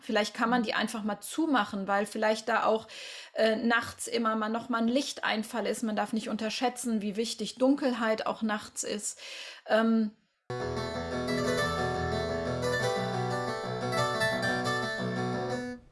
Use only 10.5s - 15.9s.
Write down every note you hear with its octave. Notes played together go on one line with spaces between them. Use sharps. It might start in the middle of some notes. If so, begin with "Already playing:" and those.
Already playing: B2 B4
E2
A3
E2
B2
E2 E5
D5
A3 B4
E2 A4 D5
B2
E2
A3
E2
B2
D4 B4
D5
A3 G4 B4
B1
B2
D4
A3
B1
B2
E5
D4 A4 D5
A3
E5 A5
B1
D5 G5
B2
D4 A4 D5
A3
B1
B2
D2
B3